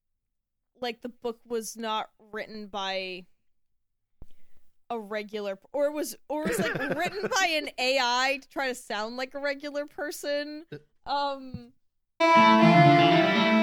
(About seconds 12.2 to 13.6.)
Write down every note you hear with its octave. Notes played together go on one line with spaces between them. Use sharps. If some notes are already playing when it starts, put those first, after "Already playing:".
Already playing: E4
A3
E3 F4
D3
D3
E3
G3 E4
G3
A3